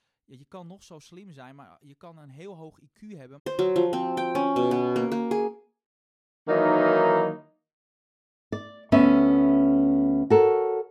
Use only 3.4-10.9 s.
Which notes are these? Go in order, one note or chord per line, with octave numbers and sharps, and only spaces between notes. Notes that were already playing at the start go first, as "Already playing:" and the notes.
C5
F#3
F3
C4
G5
C#4
B2
B3
A#3
A#3
G#4
D#3 E3 F#3 A#3 D#4
D5
D2 B3 C#4 C5 E5
F#4 A4 A#4 C#5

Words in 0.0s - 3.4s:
je kan nog zo slim zijn, maar je kan een heel hoog IQ hebben.